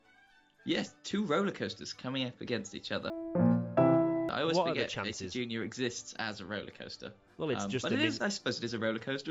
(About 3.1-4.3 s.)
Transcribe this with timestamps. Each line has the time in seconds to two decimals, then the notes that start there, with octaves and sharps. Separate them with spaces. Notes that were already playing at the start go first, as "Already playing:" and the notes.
Already playing: E4
3.35 A#2 F3
3.77 C3 E3 E4 E5